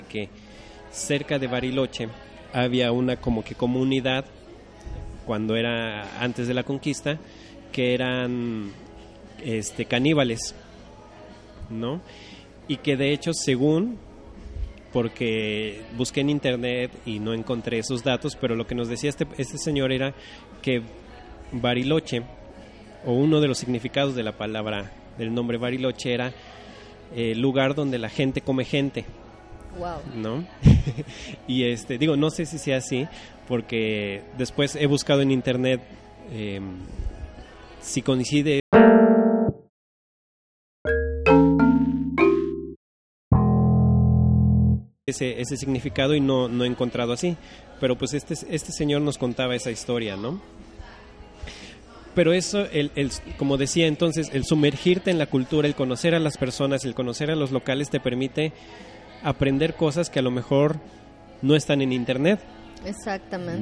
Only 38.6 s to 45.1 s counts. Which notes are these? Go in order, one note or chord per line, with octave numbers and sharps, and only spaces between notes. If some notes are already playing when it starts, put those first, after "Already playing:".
G3 A3 A#3
D2 A#4 G#6
E3 C#4 A4 C5 G#5
A#3 C4
E4 F4 G4
E1 G#3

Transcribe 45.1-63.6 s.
ese, ese significado y no, no he encontrado así. Pero pues este, este señor nos contaba esa historia, ¿no? pero eso, el, el, como decía entonces, el sumergirte en la cultura, el conocer a las personas, el conocer a los locales te permite aprender cosas que a lo mejor no están en internet. Exactamente.